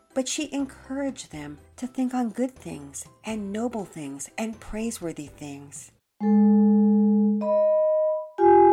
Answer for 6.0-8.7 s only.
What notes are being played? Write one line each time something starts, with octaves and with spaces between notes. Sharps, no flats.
G#3 A4
D#5 B5
F4 G4 G#5